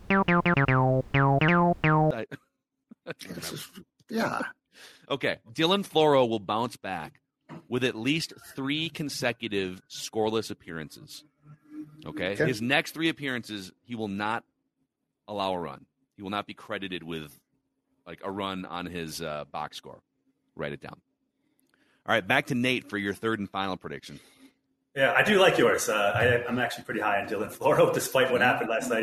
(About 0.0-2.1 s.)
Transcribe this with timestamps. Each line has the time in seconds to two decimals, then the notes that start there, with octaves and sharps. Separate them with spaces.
0.10 G3
0.28 F3
0.46 F3
0.57 C#3
0.68 C3
1.14 C#3
1.41 D#3
1.48 F3
1.84 D#3